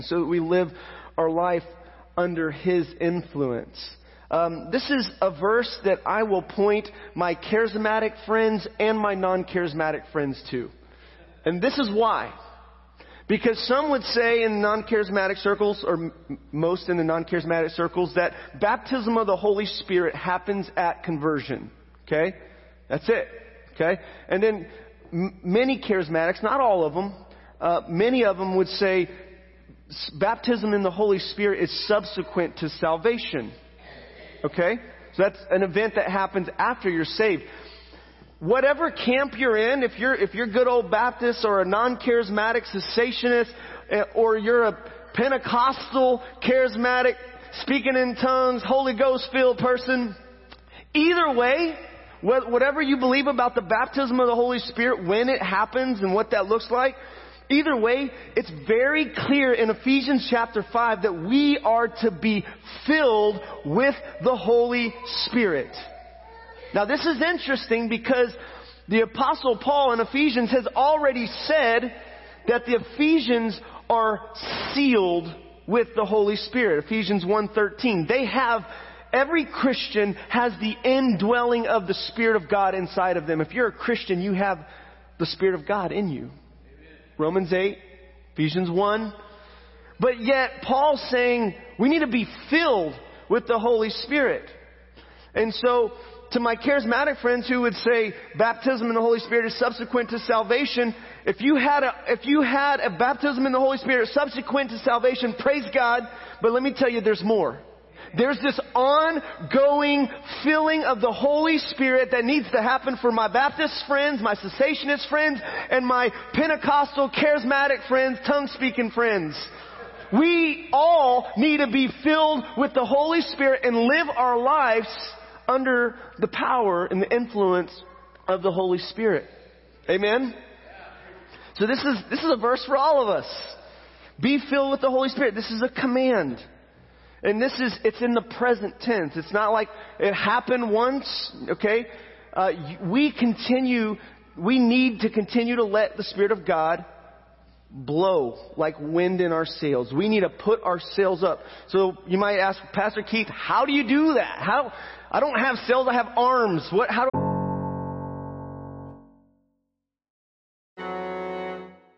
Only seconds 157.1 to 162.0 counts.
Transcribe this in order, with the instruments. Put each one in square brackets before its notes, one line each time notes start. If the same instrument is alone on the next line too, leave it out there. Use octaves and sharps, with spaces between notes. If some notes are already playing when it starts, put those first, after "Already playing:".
[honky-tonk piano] F#1 A5
[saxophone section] F2 E3 F#3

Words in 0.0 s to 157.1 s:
so that we live our life under His influence. Um, this is a verse that I will point my charismatic friends and my non-charismatic friends to. And this is why. Because some would say in non-charismatic circles, or most in the non-charismatic circles, that baptism of the Holy Spirit happens at conversion. Okay? That's it. Okay? And then m- many charismatics, not all of them, uh, many of them would say baptism in the Holy Spirit is subsequent to salvation. Okay? So that's an event that happens after you're saved whatever camp you're in, if you're, if you're good old Baptist or a non-charismatic cessationist, eh, or you're a Pentecostal, charismatic, speaking in tongues, Holy Ghost filled person, either way, whatever you believe about the baptism of the Holy Spirit, when it happens and what that looks like, either way, it's very clear in Ephesians chapter 5 that we are to be filled with the Holy Spirit. Now this is interesting because the apostle Paul in Ephesians has already said that the Ephesians are sealed with the Holy Spirit. Ephesians 1:13. They have every Christian has the indwelling of the Spirit of God inside of them. If you're a Christian, you have the Spirit of God in you. Romans 8, Ephesians 1, But yet, Paul's saying we need to be filled with the Holy Spirit. And so, to my charismatic friends who would say baptism in the Holy Spirit is subsequent to salvation, if you had a, if you had a baptism in the Holy Spirit subsequent to salvation, praise God, but let me tell you there's more. There's this ongoing filling of the Holy Spirit that needs to happen for my Baptist friends, my cessationist friends, and my Pentecostal charismatic friends, tongue speaking friends. We all need to be filled with the Holy Spirit and live our lives under the power and the influence of the Holy Spirit. Amen? So this is, this is a verse for all of us. Be filled with the Holy Spirit. This is a command. And this is, it's in the present tense. It's not like it happened once, okay? Uh, we continue, we need to continue to let the Spirit of God blow like wind in our sails. We need to put our sails up. So you might ask, Pastor Keith, how do you do that? How, I don't have sails, I have arms. What, how do